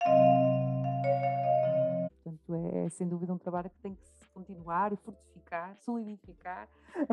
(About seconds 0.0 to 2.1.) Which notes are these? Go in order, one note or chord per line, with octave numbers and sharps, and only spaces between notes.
F5
C3 F#3 C4 D#5
F5
C#5
F5
D#5
C#3 F3 C4 D#5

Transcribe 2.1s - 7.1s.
Portanto, é, é sem dúvida um trabalho que tem que se continuar e fortificar, solidificar,